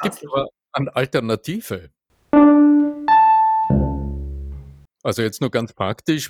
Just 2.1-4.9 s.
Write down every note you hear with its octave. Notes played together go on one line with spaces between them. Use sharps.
D4
A5
C#2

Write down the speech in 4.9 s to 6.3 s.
Also jetzt nur ganz praktisch,